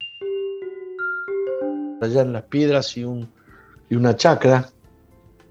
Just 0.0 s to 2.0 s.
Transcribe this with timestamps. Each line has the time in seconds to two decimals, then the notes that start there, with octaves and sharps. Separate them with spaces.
0.01 F7
0.21 G4
0.62 F#4
0.99 F6
1.28 G4
1.47 C5
1.61 D4